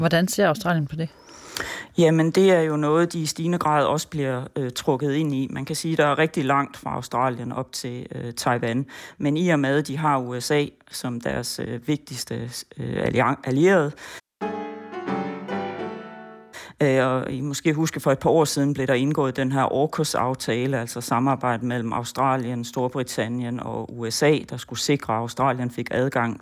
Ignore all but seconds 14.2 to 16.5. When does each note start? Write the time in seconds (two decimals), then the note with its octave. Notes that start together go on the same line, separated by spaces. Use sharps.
14.41 G2 A3 G#4 G#5
14.92 F4 F#4
15.06 G2 C#3 F#3 G3 A4
15.48 G#1 G3 G4 B4
15.78 E3 A3 F#4 A4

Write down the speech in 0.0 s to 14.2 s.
Hvordan ser Australien på det? Jamen, det er jo noget, de i stigende grad også bliver øh, trukket ind i. Man kan sige, at der er rigtig langt fra Australien op til øh, Taiwan. Men i og med, at de har USA som deres øh, vigtigste øh, allierede,